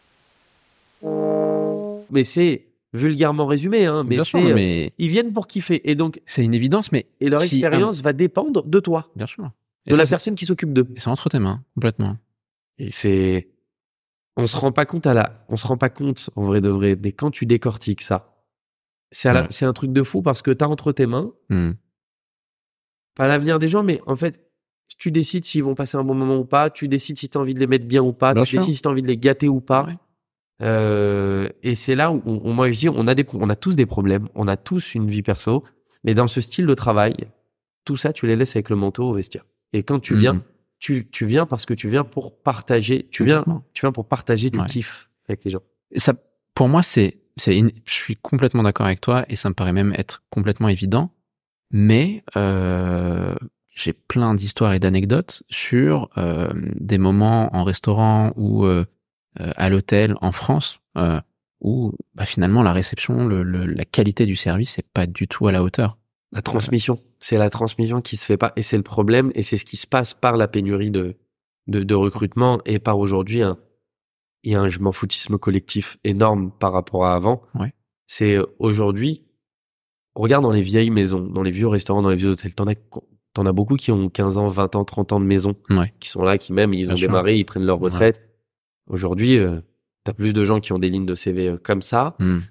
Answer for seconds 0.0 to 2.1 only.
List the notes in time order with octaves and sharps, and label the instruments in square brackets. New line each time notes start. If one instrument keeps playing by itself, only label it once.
[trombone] D#3 [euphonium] G#3